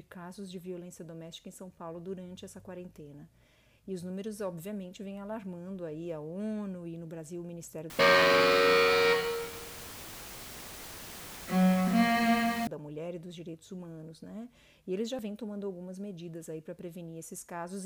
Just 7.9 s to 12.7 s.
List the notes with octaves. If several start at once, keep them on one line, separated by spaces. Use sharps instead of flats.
A#4 C#5
F#3
A#3